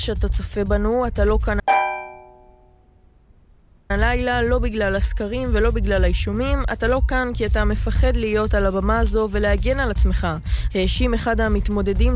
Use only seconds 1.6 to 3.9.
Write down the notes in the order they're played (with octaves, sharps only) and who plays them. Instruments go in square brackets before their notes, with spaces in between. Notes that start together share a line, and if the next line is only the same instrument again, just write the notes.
[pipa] B2 G5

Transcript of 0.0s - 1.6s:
שאתה צופה בנו, אתה לא כאן